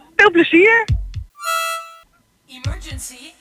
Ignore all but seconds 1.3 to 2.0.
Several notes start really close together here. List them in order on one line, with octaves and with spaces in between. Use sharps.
D6 F6 E5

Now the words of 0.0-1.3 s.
Veel plezier.